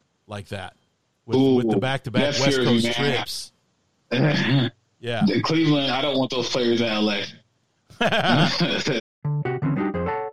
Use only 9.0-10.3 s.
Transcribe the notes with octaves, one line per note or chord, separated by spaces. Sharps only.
D3
C3 F#4 G4 F#5
D3 E3 C4 C#4
G3 B3 D4 D#4 F#4 G4
F2 G#4 C5
A4 C#5 F#5 A5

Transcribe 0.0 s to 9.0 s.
like that with, Ooh, with the back to back West Coast man. trips. yeah, Cleveland. I don't want those players in L.A.